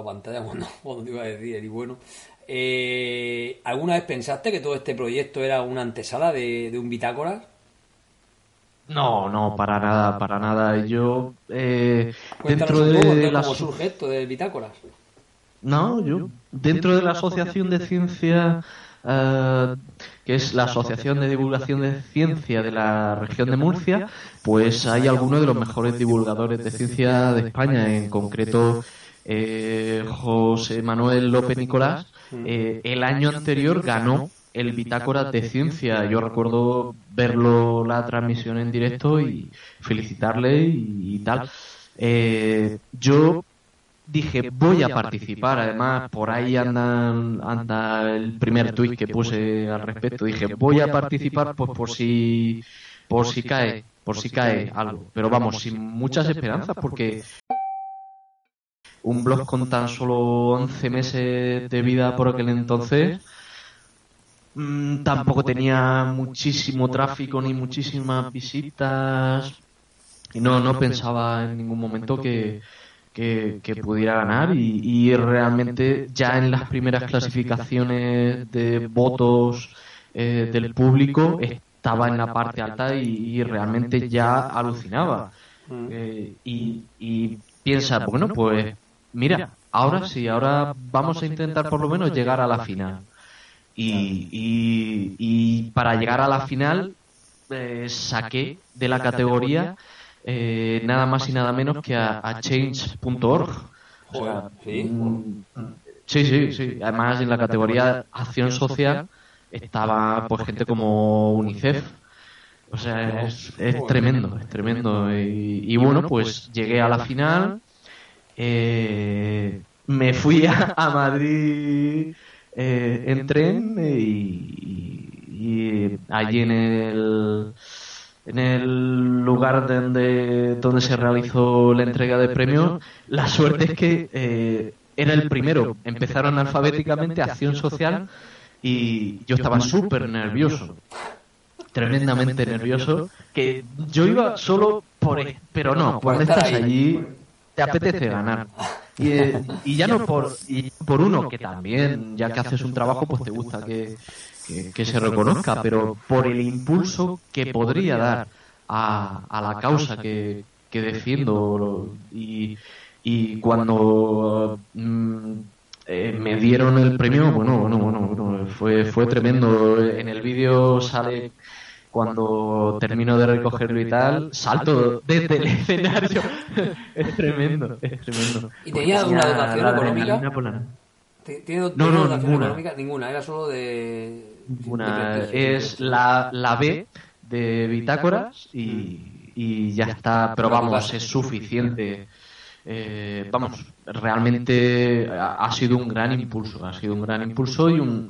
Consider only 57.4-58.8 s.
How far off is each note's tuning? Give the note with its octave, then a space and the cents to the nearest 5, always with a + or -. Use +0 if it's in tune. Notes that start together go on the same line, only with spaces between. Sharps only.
G5 -20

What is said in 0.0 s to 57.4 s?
la pantalla cuando, cuando iba a decir, y bueno, ¿alguna vez pensaste que todo este proyecto era una antesala de, de un bitácora? No, no, para nada, para nada. Yo, eh, dentro de la... ¿Cómo surge esto de Bitácoras? No, yo, dentro de la Asociación de Ciencia, eh, que es la Asociación de Divulgación de Ciencia de la región de Murcia, pues hay algunos de los mejores divulgadores de ciencia de España, en concreto eh, José Manuel López Nicolás. Eh, el año anterior ganó el bitácora de ciencia. Yo recuerdo verlo la transmisión en directo y felicitarle y, tal. Eh, yo dije voy a participar. Además, por ahí andan, anda el primer tuit que puse al respecto. Dije voy a participar pues por si por si cae por si cae algo. Pero vamos, sin muchas esperanzas, porque